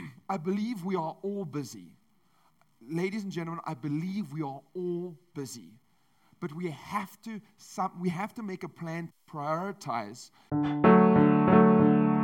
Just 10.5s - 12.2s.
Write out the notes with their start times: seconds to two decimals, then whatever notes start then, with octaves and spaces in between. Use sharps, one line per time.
10.52 D3
10.84 F#3 A3
11.16 D3
11.48 F#3 A3
11.79 D3